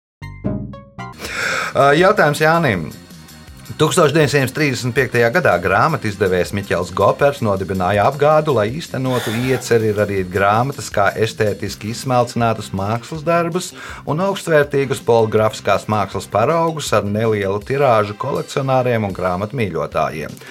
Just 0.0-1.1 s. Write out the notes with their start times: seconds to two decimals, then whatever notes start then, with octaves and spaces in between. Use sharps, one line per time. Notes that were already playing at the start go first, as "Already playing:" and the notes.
0.22 G1 A#5 C6 C7
0.44 A#1 G2 A#2 C#3 G3 G#3
0.73 C#5
0.98 B1 G4 F5 B5 C6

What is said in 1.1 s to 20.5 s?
Uh, Jautājums Jānim. 1935. gadā grāmatā izdevējs Miķels Gopers nodibināja apgādu, lai īstenotu ieceri radīt grāmatas kā estētiski izsmalcinātus mākslas darbus un augstvērtīgus poligrāfiskās mākslas paraugus ar nelielu tirāžu kolekcionāriem un grāmatu mīļotājiem,